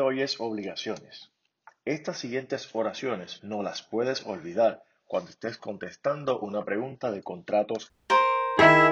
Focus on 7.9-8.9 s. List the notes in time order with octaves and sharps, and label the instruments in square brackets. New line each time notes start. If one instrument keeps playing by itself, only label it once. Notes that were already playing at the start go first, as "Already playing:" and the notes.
[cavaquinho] A#4 C5
[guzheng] D#3 [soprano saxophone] E4 [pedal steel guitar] G#4 E5 B5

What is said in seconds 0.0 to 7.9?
hoy es obligaciones. Estas siguientes oraciones no las puedes olvidar cuando estés contestando una pregunta de contratos